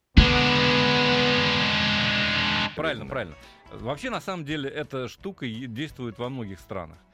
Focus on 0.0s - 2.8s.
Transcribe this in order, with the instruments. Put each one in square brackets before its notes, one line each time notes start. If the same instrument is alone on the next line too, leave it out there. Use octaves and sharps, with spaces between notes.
[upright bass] D3 [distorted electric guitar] G#3 D4 [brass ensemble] B3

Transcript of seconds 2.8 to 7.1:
правильно, правильно. Вообще, на самом деле, эта штука действует во многих странах.